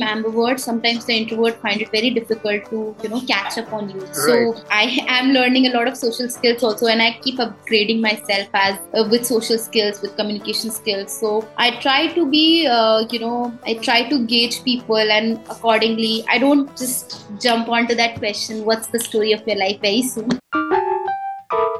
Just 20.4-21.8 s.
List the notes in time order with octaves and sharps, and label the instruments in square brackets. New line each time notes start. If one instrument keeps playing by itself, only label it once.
[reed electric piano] D#4 D6 F6
F#4 G4 G#5 A5
G5
A4 A#4 E5 B5 D6 D#6